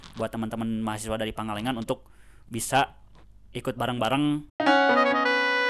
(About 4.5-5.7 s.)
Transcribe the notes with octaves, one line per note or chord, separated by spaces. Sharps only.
D#4
C#4 F#5
B3
D#5
C#5
C#4 D#5
B4